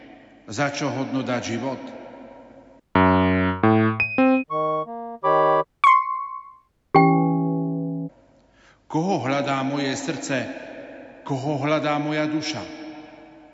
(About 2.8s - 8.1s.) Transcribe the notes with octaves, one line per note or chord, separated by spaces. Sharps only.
F#2
A2
D#7
C4
D#3 C#6
A#3
D#3 G4 C#5 B5 D6
C6 C#6
E3 C#4 G4 G5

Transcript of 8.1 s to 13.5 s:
Koho hľadá moje srdce? Koho hľadá moja duša?